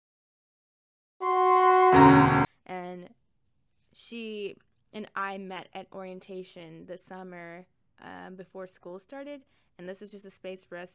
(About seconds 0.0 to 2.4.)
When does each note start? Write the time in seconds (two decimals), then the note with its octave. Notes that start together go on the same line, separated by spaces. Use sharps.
1.22 F#4 C6
1.92 E1 D2 C#4 A#5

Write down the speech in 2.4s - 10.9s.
And she and I met at orientation the summer um, before school started. And this was just a space for us.